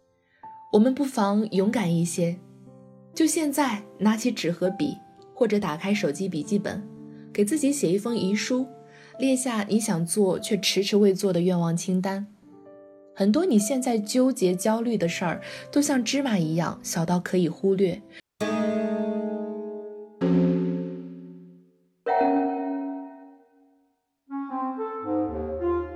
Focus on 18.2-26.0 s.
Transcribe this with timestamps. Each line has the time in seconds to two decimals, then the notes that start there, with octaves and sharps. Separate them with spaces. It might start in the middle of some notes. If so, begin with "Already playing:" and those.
18.41 G#3 A3 D#4
20.21 F3 C4 C#4 F#4 A4 C5
22.06 A#4 C#5 E5 F#5 G5 A#5
22.21 C#4
24.29 C#4
24.50 C4
24.78 A4
25.03 G#2
25.28 D#2
25.60 F4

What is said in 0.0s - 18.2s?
我们不妨勇敢一些，就现在拿起纸和笔，或者打开手机笔记本。给自己写一封遗书，列下你想做却迟迟未做的愿望清单。很多你现在纠结、焦虑的事儿，都像芝麻一样小到可以忽略，